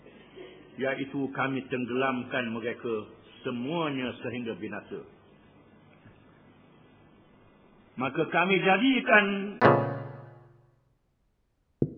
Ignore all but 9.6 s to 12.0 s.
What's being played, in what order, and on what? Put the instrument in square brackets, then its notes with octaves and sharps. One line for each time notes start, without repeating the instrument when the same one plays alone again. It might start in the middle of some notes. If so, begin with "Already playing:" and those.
[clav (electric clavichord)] A#2 C#3 F3 G#3 A3 B3